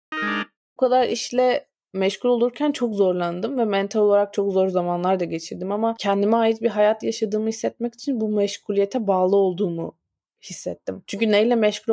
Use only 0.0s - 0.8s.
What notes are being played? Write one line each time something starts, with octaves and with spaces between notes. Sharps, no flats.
G#3 D4 D#4 A#4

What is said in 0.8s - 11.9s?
kadar işle meşgul olurken çok zorlandım ve mental olarak çok zor zamanlar da geçirdim ama kendime ait bir hayat yaşadığımı hissetmek için bu meşguliyete bağlı olduğumu hissettim. Çünkü neyle meşgul